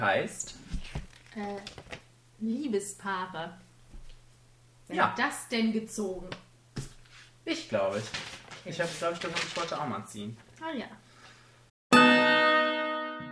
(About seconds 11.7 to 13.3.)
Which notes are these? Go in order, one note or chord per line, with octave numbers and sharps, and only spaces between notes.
B3 D#4 A5 D#6 F#6